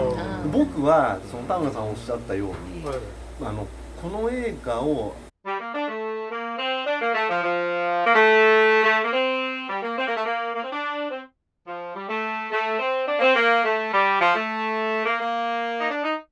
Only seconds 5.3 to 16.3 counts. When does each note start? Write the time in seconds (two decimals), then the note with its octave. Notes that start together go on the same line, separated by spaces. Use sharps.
5.46 G3
5.59 A#3
5.74 D4
5.88 A3
6.30 A#3
6.58 C4
6.86 D4
7.01 A#3
7.14 A3
7.29 F3
7.44 F3
8.05 A#3
8.14 A3
8.84 A3
9.04 A#3
9.13 C4
9.69 G3
9.83 A#3
9.97 C4
10.07 A#3
10.16 A3
10.25 A#3
10.54 A#3
10.63 C4
10.72 D4
11.10 C4
11.67 F3
11.95 G3
12.09 A3
12.51 A3
12.79 C4
13.08 D4
13.17 A#3
13.22 C4
13.36 A#3
13.64 A3
13.93 G3
14.20 F3
14.35 A3
15.05 A#3
15.19 A#3
15.80 D#4
15.90 D4
16.04 D#4